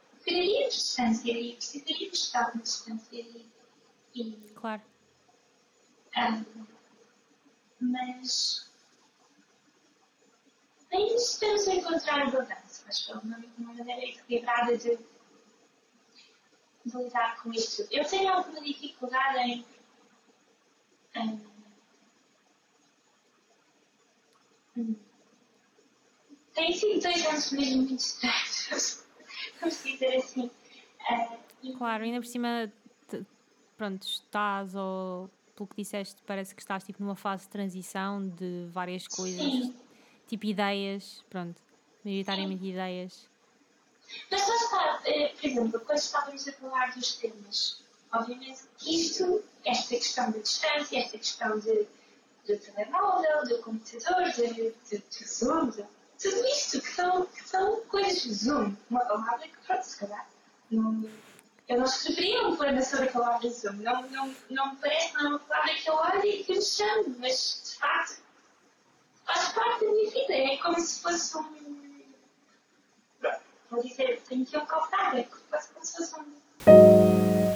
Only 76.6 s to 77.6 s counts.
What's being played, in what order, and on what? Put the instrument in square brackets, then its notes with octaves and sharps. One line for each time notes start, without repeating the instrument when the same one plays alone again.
[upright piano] G#2 F#3 D#5